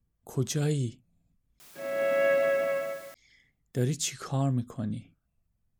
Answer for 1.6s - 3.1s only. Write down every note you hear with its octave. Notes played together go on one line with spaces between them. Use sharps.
C#5 E5